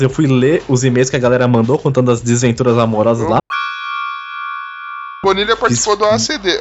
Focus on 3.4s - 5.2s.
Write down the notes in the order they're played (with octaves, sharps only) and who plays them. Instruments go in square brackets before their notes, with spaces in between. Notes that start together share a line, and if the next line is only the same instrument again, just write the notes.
[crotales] C#6 D6 F6 F#6 G#6 D7